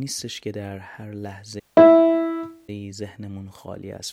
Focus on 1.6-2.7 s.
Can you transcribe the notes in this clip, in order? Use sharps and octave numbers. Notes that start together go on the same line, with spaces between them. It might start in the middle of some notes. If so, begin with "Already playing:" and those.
E4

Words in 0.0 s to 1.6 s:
نیستش که در هر لحظه